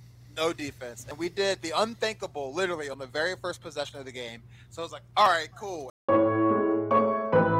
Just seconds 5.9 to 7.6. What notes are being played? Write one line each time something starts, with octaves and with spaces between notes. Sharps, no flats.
A2 C#5 C#6
G#3
A3 C#5 C#6
A1 B4 B5